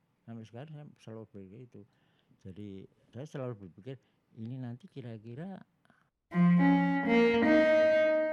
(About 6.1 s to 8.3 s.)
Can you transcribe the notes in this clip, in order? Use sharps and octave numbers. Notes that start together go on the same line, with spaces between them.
F3
C#4
A#3
D#4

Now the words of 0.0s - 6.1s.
sampai sekarang saya selalu berpikir itu. Jadi saya selalu berpikir ini nanti kira-kira